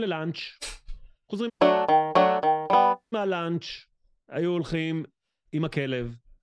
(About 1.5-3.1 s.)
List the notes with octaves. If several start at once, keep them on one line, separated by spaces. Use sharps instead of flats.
F#3 A3 D4 F#4
D#3
F#3 A3 D4 F#4
D#3
G3 B3